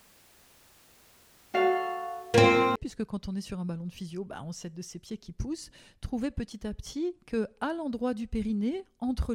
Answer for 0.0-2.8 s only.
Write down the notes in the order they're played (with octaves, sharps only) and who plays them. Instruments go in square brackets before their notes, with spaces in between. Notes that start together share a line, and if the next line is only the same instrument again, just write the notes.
[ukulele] F#4 A4 F5
[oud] A#3 C4 [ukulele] F4